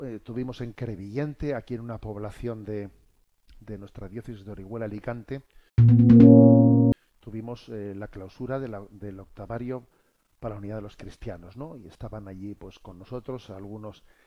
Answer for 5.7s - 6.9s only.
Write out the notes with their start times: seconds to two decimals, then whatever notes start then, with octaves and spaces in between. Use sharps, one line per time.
5.78 A#2
5.89 B3
5.99 C4
6.10 A#3
6.20 C#4